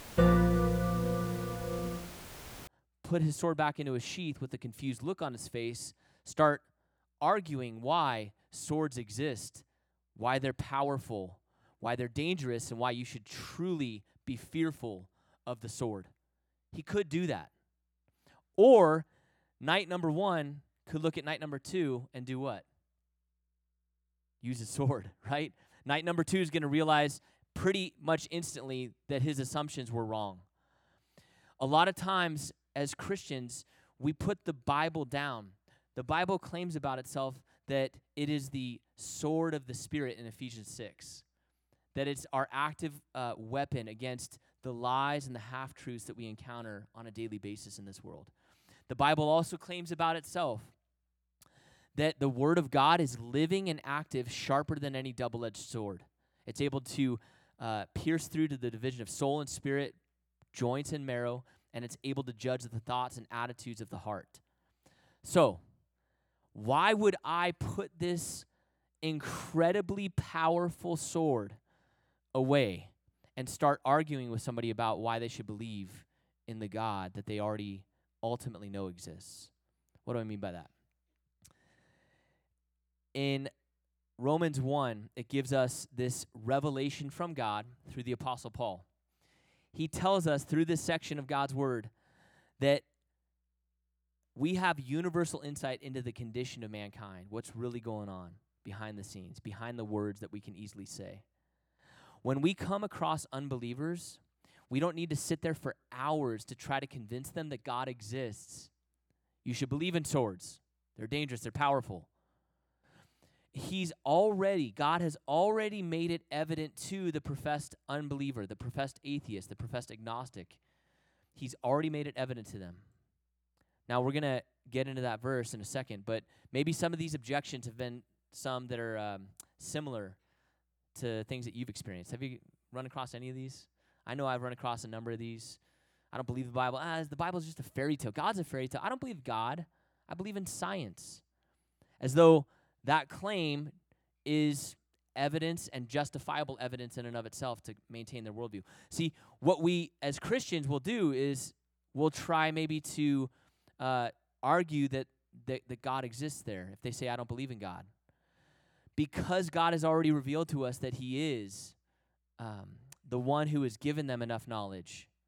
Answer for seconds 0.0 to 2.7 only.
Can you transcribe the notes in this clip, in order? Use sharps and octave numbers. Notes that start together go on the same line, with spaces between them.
B1 A#2 F3 B4 D6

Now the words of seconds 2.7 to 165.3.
put his sword back into his sheath with a confused look on his face, start arguing why swords exist, why they're powerful, why they're dangerous, and why you should truly be fearful of the sword. He could do that. Or knight number one could look at knight number two and do what? Use a sword, right? Knight number two is going to realize pretty much instantly that his assumptions were wrong. A lot of times, as Christians, we put the Bible down the Bible claims about itself that it is the sword of the Spirit in Ephesians 6, that it's our active uh, weapon against the lies and the half truths that we encounter on a daily basis in this world. The Bible also claims about itself that the Word of God is living and active, sharper than any double edged sword. It's able to uh, pierced through to the division of soul and spirit, joints and marrow, and it's able to judge the thoughts and attitudes of the heart. So, why would I put this incredibly powerful sword away and start arguing with somebody about why they should believe in the God that they already ultimately know exists? What do I mean by that? In Romans 1, it gives us this revelation from God through the Apostle Paul. He tells us through this section of God's Word that we have universal insight into the condition of mankind, what's really going on behind the scenes, behind the words that we can easily say. When we come across unbelievers, we don't need to sit there for hours to try to convince them that God exists. You should believe in swords, they're dangerous, they're powerful. He's already, God has already made it evident to the professed unbeliever, the professed atheist, the professed agnostic. He's already made it evident to them. Now, we're to get into that verse in a second, but maybe some of these objections have been some that are um, similar to things that you've experienced. Have you run across any of these? I know I've run across a number of these. I don't believe the Bible. Ah, the Bible is just a fairy tale. God's a fairy tale. I don't believe God. I believe in science. As though that claim is evidence and justifiable evidence in and of itself to maintain their worldview. See, what we as Christians will do is we'll try maybe to uh, argue that, that, that God exists there if they say, I don't believe in God. Because God has already revealed to us that He is um, the one who has given them enough knowledge